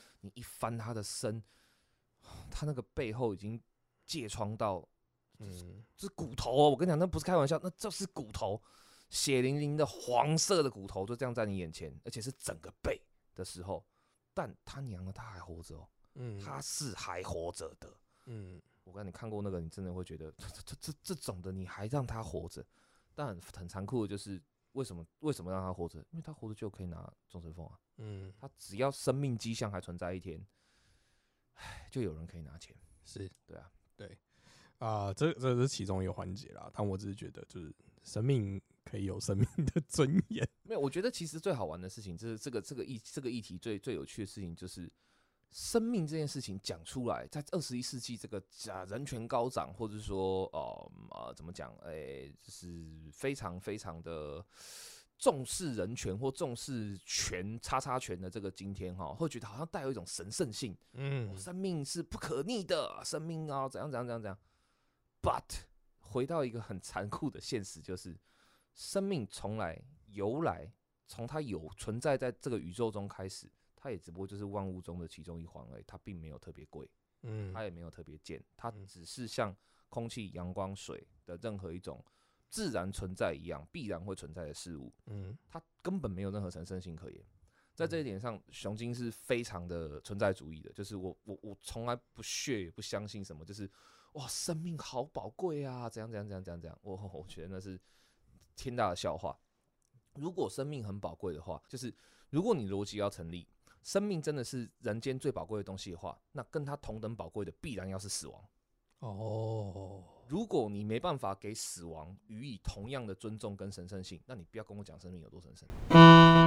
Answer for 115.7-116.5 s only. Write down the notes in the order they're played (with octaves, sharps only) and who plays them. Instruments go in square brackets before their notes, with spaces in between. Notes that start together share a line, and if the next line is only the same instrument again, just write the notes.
[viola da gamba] E3